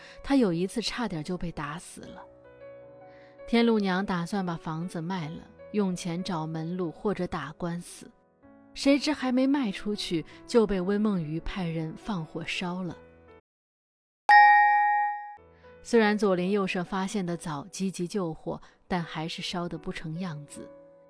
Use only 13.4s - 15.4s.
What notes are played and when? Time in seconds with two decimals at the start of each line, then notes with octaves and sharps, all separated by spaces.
14.29 G#5 A#6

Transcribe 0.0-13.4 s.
他有一次差点就被打死了。天禄娘打算把房子卖了，用钱找门路或者打官司，谁知还没卖出去，就被温梦雨派人放火烧了。